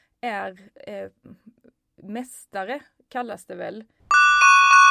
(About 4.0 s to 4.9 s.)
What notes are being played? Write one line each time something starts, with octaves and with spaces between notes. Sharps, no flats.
D6 F#6
C#6 F#6 D#7
C#6 F#6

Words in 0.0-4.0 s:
är eh, mästare kallas det väl,